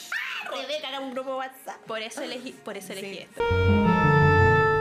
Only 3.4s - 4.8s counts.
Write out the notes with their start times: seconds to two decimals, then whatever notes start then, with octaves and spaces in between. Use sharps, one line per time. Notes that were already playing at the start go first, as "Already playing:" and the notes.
Already playing: A#4
3.50 F#2
3.68 G#3
3.86 F3 A4
4.04 D3
4.22 F#2
4.39 B2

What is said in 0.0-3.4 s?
Rebeca, haga un grupo WhatsApp. Por eso elegí, por eso elegí Sí, esto.